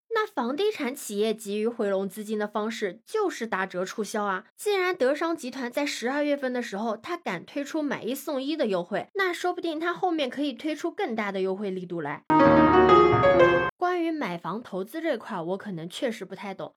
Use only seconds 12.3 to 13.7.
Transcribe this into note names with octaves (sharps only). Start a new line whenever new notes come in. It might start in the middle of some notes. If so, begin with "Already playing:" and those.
Already playing: D#3 D#4
C#4
D#2
D#4
D#2
F#4
F3 G#4
C2
C#5
F3
C5